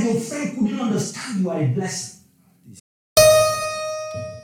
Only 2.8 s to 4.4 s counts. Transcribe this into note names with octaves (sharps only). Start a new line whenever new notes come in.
D#5